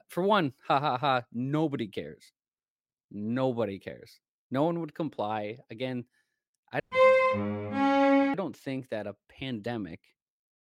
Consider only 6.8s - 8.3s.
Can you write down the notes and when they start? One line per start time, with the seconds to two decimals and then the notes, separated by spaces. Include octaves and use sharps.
6.95 C5
7.36 G#2
7.76 C#4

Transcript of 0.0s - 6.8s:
for one ha ha ha nobody cares nobody cares no one would comply again i